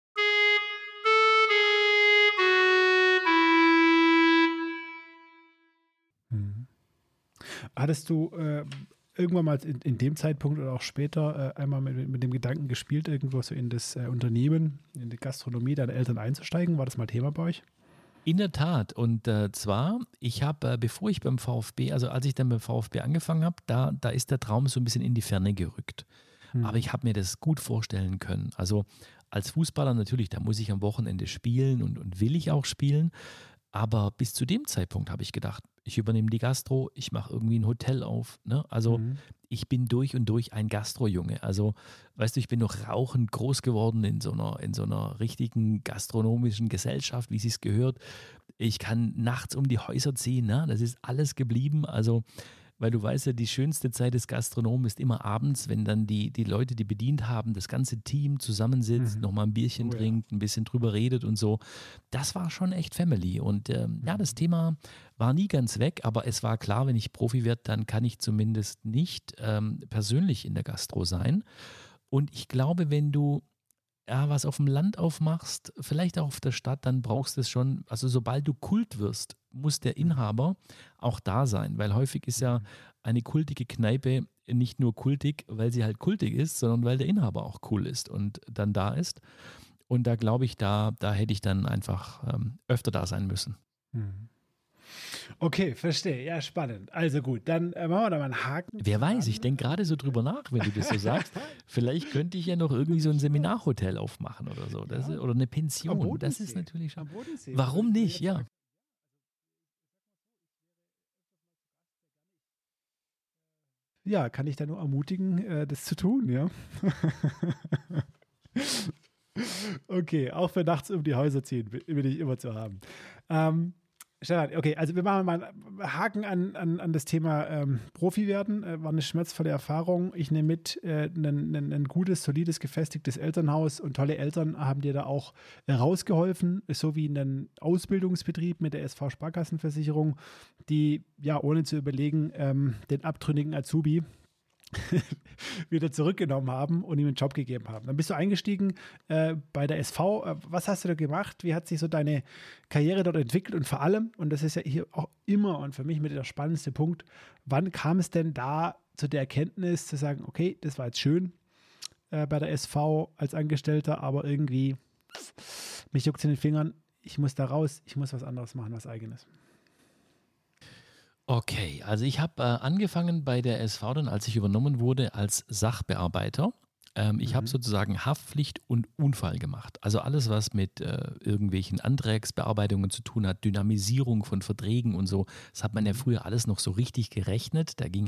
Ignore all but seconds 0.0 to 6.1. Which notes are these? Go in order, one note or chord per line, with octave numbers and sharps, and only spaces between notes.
G#4
A4
G#4
F#4
E4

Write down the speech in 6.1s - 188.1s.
Mhm. Hattest du äh, irgendwann mal in, in, dem Zeitpunkt oder auch später äh, einmal mit, mit, dem Gedanken gespielt, irgendwo so in das äh, Unternehmen, in die Gastronomie deiner Eltern einzusteigen? War das mal Thema bei euch? In der Tat. Und äh, zwar, ich habe, äh, bevor ich beim VfB, also als ich dann beim VfB angefangen habe, da, da ist der Traum so ein bisschen in die Ferne gerückt. Hm. Aber ich habe mir das gut vorstellen können. Also als Fußballer natürlich, da muss ich am Wochenende spielen und, und will ich auch spielen. Aber bis zu dem Zeitpunkt habe ich gedacht, ich übernehme die Gastro, ich mache irgendwie ein Hotel auf. Ne? Also mhm. Ich bin durch und durch ein Gastro-Junge. Also, weißt du, ich bin noch rauchend groß geworden in so einer, in so einer richtigen gastronomischen Gesellschaft, wie es gehört. Ich kann nachts um die Häuser ziehen, ne? das ist alles geblieben. Also weil du weißt ja, die schönste Zeit des Gastronomen ist immer abends, wenn dann die, die Leute, die bedient haben, das ganze Team zusammensitzt, mhm. nochmal ein Bierchen oh, trinkt, ja. ein bisschen drüber redet und so. Das war schon echt Family. Und ähm, mhm. ja, das Thema war nie ganz weg, aber es war klar, wenn ich Profi werde, dann kann ich zumindest nicht ähm, persönlich in der Gastro sein. Und ich glaube, wenn du ja, was auf dem Land aufmachst, vielleicht auch auf der Stadt, dann brauchst du es schon, also sobald du Kult wirst, muss der Inhaber auch da sein, weil häufig ist ja eine kultige Kneipe nicht nur kultig, weil sie halt kultig ist, sondern weil der Inhaber auch cool ist und dann da ist. Und da glaube ich, da, da hätte ich dann einfach ähm, öfter da sein müssen. Mhm. Okay, verstehe. Ja, spannend. Also gut, dann äh, machen wir da mal einen Haken. Wer weiß, ich denke gerade so drüber nach, wenn du das so sagst. Vielleicht könnte ich ja noch irgendwie so ein Seminarhotel aufmachen oder so. Ja. Oder eine Pension. Das ist natürlich schon. Warum nicht? Ja. Ja, kann ich da nur ermutigen, äh, das zu tun, ja. okay, auch für nachts um die Häuser ziehen bin ich immer zu haben. Ähm, Stefan, okay, also wir machen mal einen Haken an, an, an das Thema ähm, Profi werden. Äh, war eine schmerzvolle Erfahrung. Ich nehme mit, äh, ein, ein, gutes, solides, gefestigtes Elternhaus und tolle Eltern haben dir da auch äh, rausgeholfen, so wie in einem Ausbildungsbetrieb mit der SV Sparkassenversicherung, die ja ohne zu überlegen ähm, den abtrünnigen Azubi wieder zurückgenommen haben und ihm einen Job gegeben haben. Dann bist du eingestiegen äh, bei der SV. Äh, was hast du da gemacht? Wie hat sich so deine Karriere dort entwickelt? Und vor allem, und das ist ja hier auch immer und für mich mit der spannendste Punkt, wann kam es denn da zu der Erkenntnis zu sagen, okay, das war jetzt schön äh, bei der SV als Angestellter, aber irgendwie mich juckt es in den Fingern, ich muss da raus, ich muss was anderes machen, was eigenes. Okay, also ich habe äh, angefangen bei der SV dann, als ich übernommen wurde, als Sachbearbeiter. Ähm, ich mhm. habe sozusagen Haftpflicht und Unfall gemacht. Also alles, was mit äh, irgendwelchen Antragsbearbeitungen zu tun hat, Dynamisierung von Verträgen und so, das hat man ja mhm. früher alles noch so richtig gerechnet. Da ging